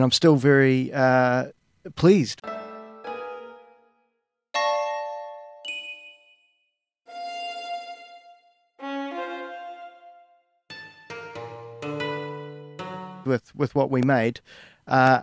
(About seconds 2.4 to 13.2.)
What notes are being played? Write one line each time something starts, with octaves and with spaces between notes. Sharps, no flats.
G3 A3 E5 E6
A#3 G#4 A#4 B4 G#5
D5 F5 A5 C#6 A#6
D#7 F#7
F5
C#4
F4 C5
F5
A5
A#3
A#2
D3
B4
F#3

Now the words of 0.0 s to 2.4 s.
I'm still very uh, pleased